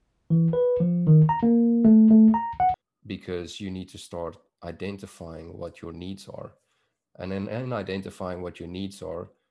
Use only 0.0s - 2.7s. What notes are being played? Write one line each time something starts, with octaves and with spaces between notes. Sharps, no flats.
E3
B4
F3
D#3
A#5
A#3
A3
A3
A#5
F#5